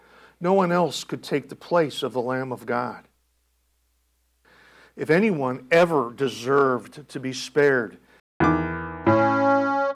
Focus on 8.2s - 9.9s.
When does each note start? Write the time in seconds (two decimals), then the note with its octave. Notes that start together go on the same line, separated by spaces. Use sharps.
8.40 E2 D#3 D6
9.06 A2 C#4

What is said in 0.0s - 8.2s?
No one else could take the place of the Lamb of God. If anyone ever deserved to be spared,